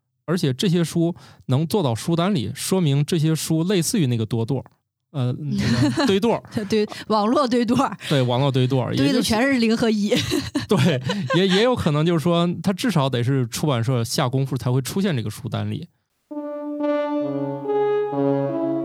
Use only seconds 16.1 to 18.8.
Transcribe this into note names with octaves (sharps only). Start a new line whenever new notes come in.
D4
D4
C#3
G#4
C#3
E4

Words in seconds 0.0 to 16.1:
而且这些书能做到书单里，说明这些书类似于那个多垛儿，呃，那个 堆垛儿，对，网络堆垛儿对，网络堆垛堆的全是零和一。对，也也有可能就是说，它至少得是出版社下功夫才会出现这个书单里。